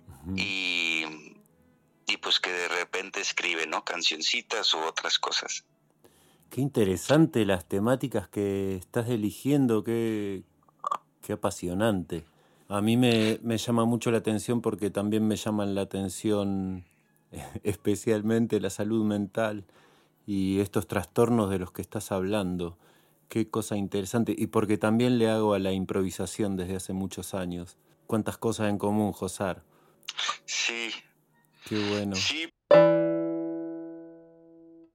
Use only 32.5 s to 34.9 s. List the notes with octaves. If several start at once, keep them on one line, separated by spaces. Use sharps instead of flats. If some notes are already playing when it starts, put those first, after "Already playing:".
E3 D5